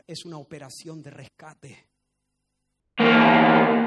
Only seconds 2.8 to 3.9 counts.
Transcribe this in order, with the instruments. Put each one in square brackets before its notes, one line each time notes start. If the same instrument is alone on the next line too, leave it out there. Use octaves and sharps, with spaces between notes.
[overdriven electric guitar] E2 A#3